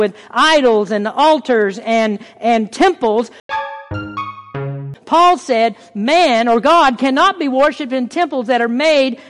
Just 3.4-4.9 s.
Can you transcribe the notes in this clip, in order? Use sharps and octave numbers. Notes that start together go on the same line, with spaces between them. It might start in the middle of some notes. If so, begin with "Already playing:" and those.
C#5 G#5 A5 D6 D#6 G#6
G#2 F6
C#6 D#6
C#3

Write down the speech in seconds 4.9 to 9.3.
Paul said, man or God cannot be worshiped in temples that are made